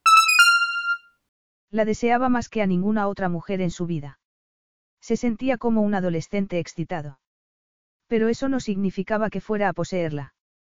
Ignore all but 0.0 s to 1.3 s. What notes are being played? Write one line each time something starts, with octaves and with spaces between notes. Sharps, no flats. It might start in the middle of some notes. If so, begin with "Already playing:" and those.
E6
E6
D#7
F6